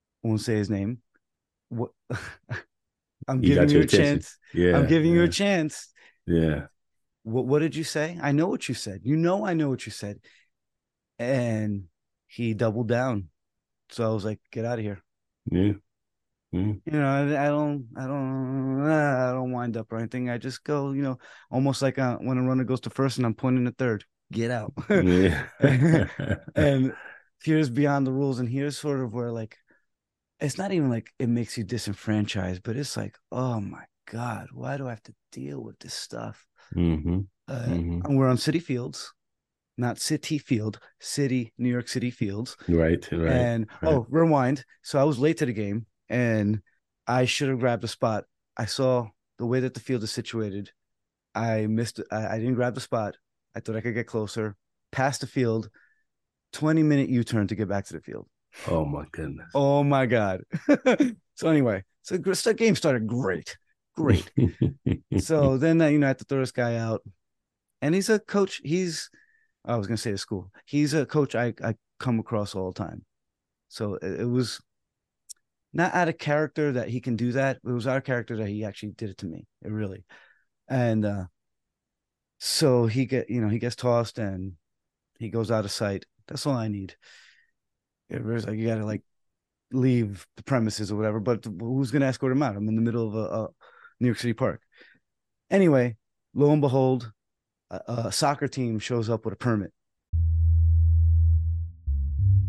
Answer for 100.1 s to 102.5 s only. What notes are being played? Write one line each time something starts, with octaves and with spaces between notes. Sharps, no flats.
E2
C#2
G2